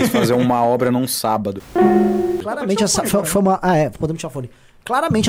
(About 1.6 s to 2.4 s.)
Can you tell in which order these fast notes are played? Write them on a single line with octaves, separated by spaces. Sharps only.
F4 F#4 G#3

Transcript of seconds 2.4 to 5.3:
Claramente essa foi, foi uma. Ah, é, podemos tirar o fone. Claramente